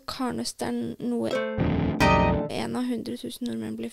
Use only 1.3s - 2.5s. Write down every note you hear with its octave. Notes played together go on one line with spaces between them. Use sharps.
A3 C5 E5
D#1 F2 D3
B1 F2 D3 D#3 A3 G4 D#5 A#5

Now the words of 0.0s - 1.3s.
karnøst er noe